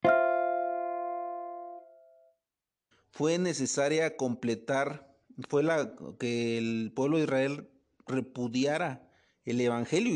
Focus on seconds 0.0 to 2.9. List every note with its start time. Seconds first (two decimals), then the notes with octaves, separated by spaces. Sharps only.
0.05 F4 C5 E5 F6